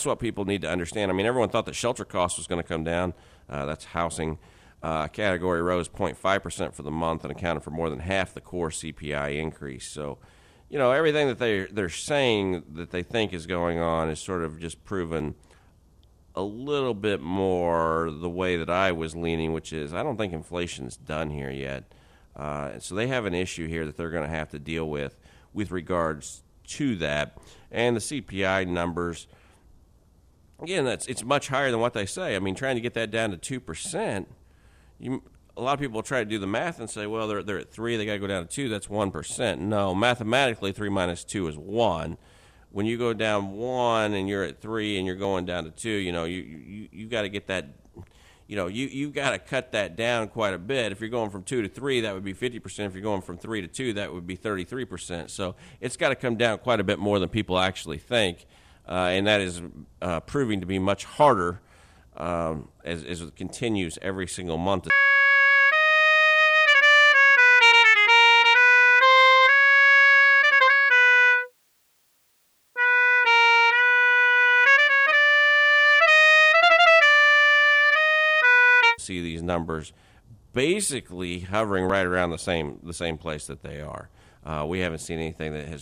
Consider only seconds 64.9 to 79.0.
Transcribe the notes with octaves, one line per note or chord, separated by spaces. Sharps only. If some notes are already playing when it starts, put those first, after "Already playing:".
Already playing: C#5
D#5
D5
C#5
D5
C#5
B4
A#4
A#4
A4
G#4
A#4
A#4
B4
C5
C#5
D5
C#5
C5
C#5
B4
B4
A#4
B4
C#5
D5
C#5
D#5
D5
E5
D#5
E5
F5
E5
F5
E5
D5
D5
D#5
B4
A#4